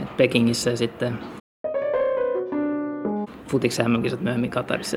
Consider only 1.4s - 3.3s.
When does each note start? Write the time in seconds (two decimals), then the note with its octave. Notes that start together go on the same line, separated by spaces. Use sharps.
1.64 D#5
1.74 C#5
1.82 D5
1.94 C5
1.99 C#5
2.17 B4
2.35 F#4
2.52 D4
3.05 G#3